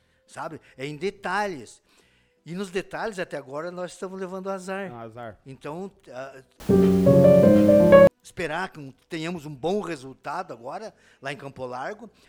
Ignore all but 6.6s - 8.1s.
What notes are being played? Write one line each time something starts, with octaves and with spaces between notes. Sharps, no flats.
F#2 G4
C#3 F3 C#5
D5
G#2 C5
D5
F3
C#5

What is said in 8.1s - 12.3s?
esperar que tenhamos um bom resultado agora, lá em Campo Largo,